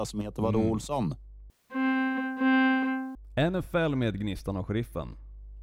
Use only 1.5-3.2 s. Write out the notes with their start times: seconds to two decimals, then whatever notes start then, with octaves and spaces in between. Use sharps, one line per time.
1.73 C4
2.40 C4